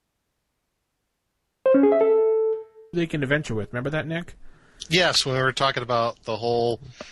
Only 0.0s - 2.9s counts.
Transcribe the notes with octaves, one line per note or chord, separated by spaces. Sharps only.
C5
C#4
G#4
E5
A4